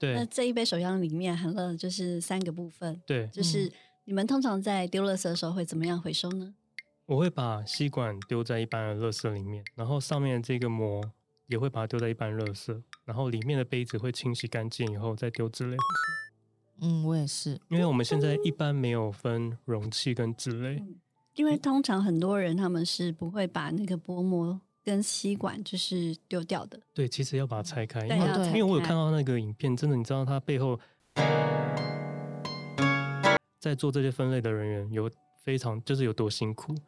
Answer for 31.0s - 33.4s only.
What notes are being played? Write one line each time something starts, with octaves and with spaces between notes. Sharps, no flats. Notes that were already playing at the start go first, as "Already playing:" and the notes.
B2 D3 E3 F#3 G#3 A#3
C6
C6
C#3 C#5
G3 A3 D4 E4 A#4 C#5